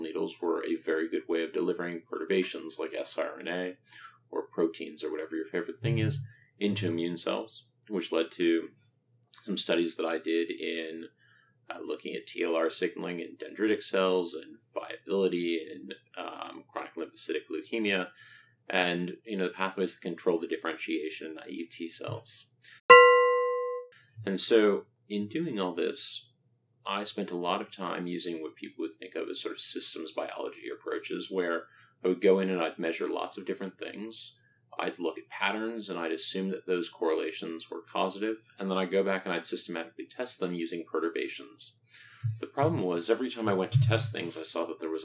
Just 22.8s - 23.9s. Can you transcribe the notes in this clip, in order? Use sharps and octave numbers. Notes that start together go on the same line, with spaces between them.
B4 C6 B6 F7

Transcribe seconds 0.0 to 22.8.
needles were a very good way of delivering perturbations like siRNA or proteins or whatever your favorite thing is into immune cells, which led to some studies that I did in uh, looking at TLR signaling in dendritic cells and viability in um, chronic lymphocytic leukemia, and you know the pathways that control the differentiation in naive T cells.